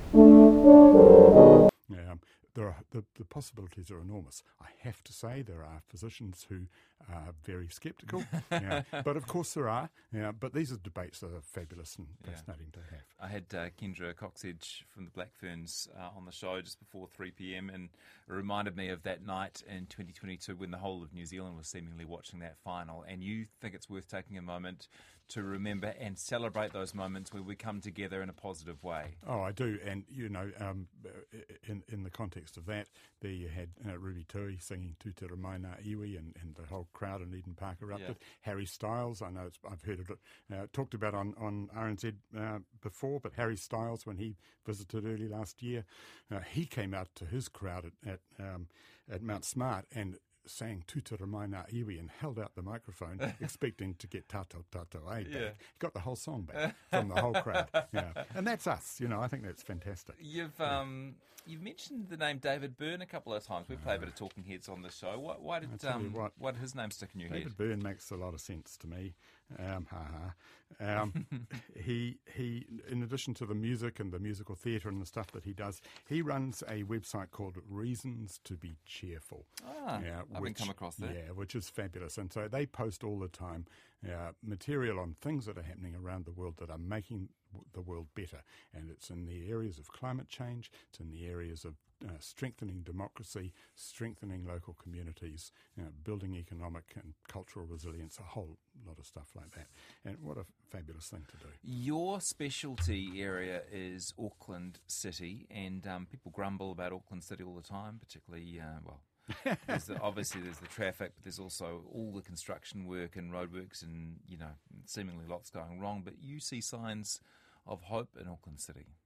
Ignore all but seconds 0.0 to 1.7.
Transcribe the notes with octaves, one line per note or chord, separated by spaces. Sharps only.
A3 D4
D4 C#5
F2 F#3 G3 A4 A#4 C5
B2 D#3 G3 G#4 C#5 D#5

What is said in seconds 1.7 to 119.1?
Um, there are, the, the possibilities are enormous. I have to say there are physicians who are very sceptical, yeah, but of course there are. Yeah, but these are debates that are fabulous and fascinating to have. I had uh, Kendra Cocksedge from the Black Ferns uh, on the show just before 3 p.m. and it reminded me of that night in 2022 when the whole of New Zealand was seemingly watching that final. And you think it's worth taking a moment to remember and celebrate those moments where we come together in a positive way. Oh, I do, and you know, um, in in the context of that, there you had uh, Ruby Tui singing "Tutira Mai Nga Iwi," and, and the whole crowd in Eden Park erupted. Yeah. Harry Styles, I know I've heard it uh, talked about on on RNZ uh, before, but Harry Styles, when he visited early last year, uh, he came out to his crowd at at, um, at Mount Smart and sang Tutira Mai Nga Iwi and held out the microphone, expecting to get Tato Tato A back. Yeah. He got the whole song back from the whole crowd. Yeah. And that's us, you know, I think that's fantastic. You've um, you've mentioned the name David Byrne a couple of times. We play a bit of Talking Heads on the show. Why, why did um, what, why did his name stick in your David head? David Byrne makes a lot of sense to me. Um, ha ha. Um, he, he, in addition to the music and the musical theatre and the stuff that he does, he runs a website called Reasons to Be Cheerful. Ah, yeah, I've which, come across that. Yeah, which is fabulous. And so they post all the time uh, material on things that are happening around the world that are making the world better. And it's in the areas of climate change, it's in the areas of uh, strengthening democracy, strengthening local communities, you know, building economic and cultural resilience, a whole lot of stuff like that. And what a fabulous thing to do. Your specialty area is Auckland City, and um, people grumble about Auckland City all the time, particularly, uh, well, there's the, obviously there's the traffic, but there's also all the construction work and roadworks, and you know, seemingly lots going wrong. But you see signs of hope in Auckland City.